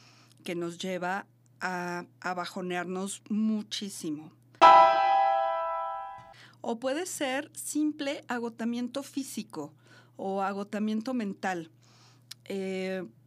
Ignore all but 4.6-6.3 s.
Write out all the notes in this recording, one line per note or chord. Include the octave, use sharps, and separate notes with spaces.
E5 G5 G#5 B5 E6